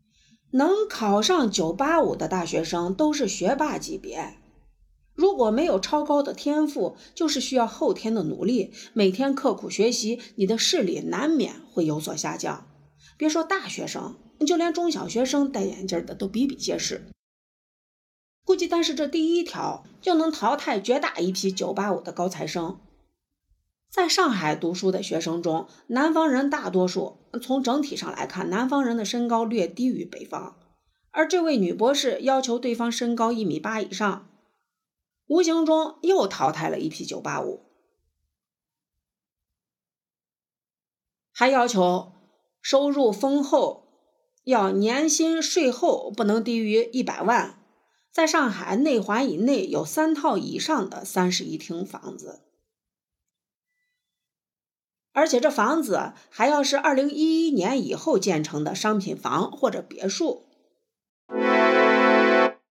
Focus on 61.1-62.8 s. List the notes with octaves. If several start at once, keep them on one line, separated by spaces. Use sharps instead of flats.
A3 C4 E4 F#4 A4 B4